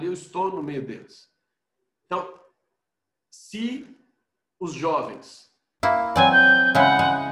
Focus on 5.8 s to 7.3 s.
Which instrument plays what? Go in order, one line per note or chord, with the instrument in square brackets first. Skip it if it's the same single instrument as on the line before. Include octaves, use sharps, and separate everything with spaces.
[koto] A#3 E4
[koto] F#3 C4 D5 [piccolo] G#5
[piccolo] G6
[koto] C#3 G#3 E4 [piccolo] F#5
[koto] G#3